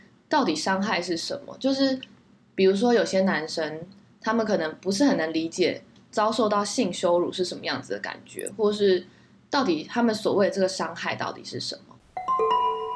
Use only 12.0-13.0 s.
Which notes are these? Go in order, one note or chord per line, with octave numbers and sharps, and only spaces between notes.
F#5
C6
A4
B5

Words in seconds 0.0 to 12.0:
到底伤害是什么？就是比如说有些男生。他们可能不是很能理解遭受到性羞辱是什么样子的感觉，或是到底他们所谓的这个伤害到底是什么？